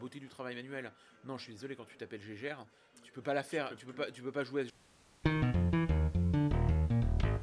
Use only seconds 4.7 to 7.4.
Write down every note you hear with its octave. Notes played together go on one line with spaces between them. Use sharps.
D#3
B2
F2
E3
D#2
F2
D3
D#1
D#2
A#2
D#1
G#1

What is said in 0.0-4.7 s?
beauté du travail manuel. Non, je suis désolé quand tu t'appelles Gégère, tu peux pas la faire, peux tu peux pas, tu peux pas jouer à ce